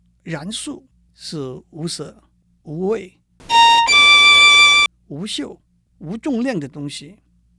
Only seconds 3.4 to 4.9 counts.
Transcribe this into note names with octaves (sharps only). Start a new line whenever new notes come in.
A#5
D6